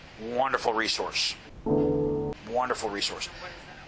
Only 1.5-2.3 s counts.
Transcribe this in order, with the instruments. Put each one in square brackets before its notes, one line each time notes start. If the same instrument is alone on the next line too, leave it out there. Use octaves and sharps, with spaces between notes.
[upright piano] E2 D3 A3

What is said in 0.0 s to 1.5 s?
Wonderful resource.